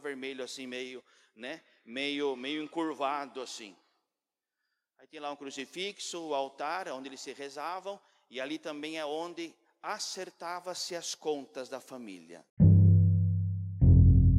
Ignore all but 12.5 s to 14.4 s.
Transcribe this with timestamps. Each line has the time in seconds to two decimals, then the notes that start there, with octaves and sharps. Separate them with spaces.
12.60 G2 E3 G3
13.81 G1 F2 C3